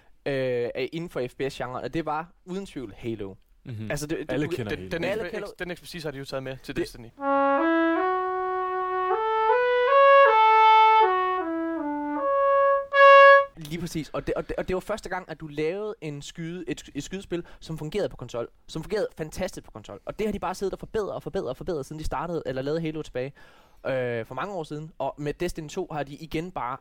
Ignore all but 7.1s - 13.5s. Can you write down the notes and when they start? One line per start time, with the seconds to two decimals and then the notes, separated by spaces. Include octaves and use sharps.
7.20 C#4
7.58 E4
7.96 F#4
9.11 A4
9.50 B4
9.88 C#5
10.26 A4
11.02 F#4
11.40 E4
11.79 D4
12.17 C#5
12.94 C#5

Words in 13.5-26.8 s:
Det, lige præcis. Og det, og, det, og det var første gang, at du lavede en skyde, et, et skydespil, som fungerede på konsol. Som fungerede fantastisk på konsol. Og det har de bare siddet og forbedret og forbedret og forbedret, siden de startede, eller lavede Halo tilbage. øh, for mange år siden. Og med Destiny 2 har de igen bare...